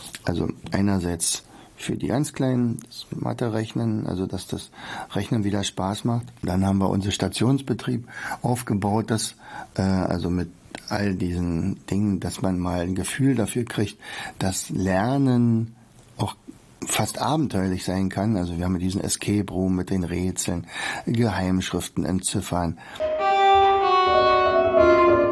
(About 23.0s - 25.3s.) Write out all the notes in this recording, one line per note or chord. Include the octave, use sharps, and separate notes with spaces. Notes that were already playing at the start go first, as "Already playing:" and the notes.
Already playing: D#5
G4
F#4
D5
D#5
E5
E5
F4 D#5
D5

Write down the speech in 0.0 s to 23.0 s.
Also einerseits für die ganz Kleinen das Mathe-Rechnen, also dass das Rechnen wieder Spaß macht. Dann haben wir unseren Stationsbetrieb aufgebaut, das äh, also mit all diesen Dingen, dass man mal ein Gefühl dafür kriegt, dass Lernen auch fast abenteuerlich sein kann. Also wir haben diesen Escape Room mit den Rätseln, Geheimschriften entziffern,